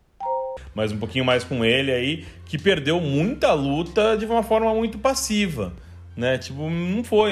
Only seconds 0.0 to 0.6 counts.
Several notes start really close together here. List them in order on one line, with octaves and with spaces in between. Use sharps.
G5 A#5 C5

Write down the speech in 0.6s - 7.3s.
mas um pouquinho mais com ele aí, que perdeu muita luta de uma forma muito passiva. Né? Tipo, não foi.